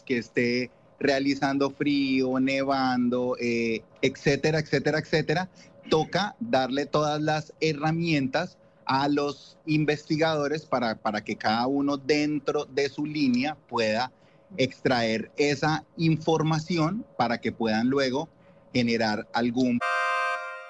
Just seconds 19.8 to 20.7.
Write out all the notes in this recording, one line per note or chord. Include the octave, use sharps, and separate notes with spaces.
C5 D#5 F5 D6